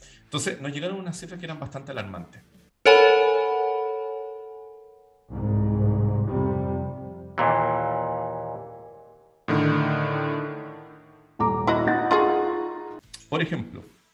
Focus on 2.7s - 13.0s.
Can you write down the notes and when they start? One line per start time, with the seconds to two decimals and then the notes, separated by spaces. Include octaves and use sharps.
2.86 A4 A#4 C#5 F#5 G#5 B5
5.31 C2 G#2
6.28 F2 C3 G3
7.38 D#2 A#2 E3
9.48 A2 D3 D#3
11.39 D#1 A#5 D6
11.67 E4 F#4 D#5
11.87 D#4 F#5 A6
12.11 F4 F#4 G#4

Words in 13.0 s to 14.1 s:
Por ejemplo,